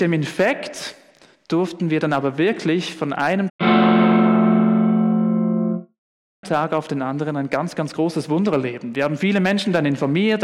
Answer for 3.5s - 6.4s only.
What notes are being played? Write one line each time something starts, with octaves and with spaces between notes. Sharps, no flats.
F3 A3 F#4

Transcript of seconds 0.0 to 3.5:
dem Infekt durften wir dann aber wirklich von einem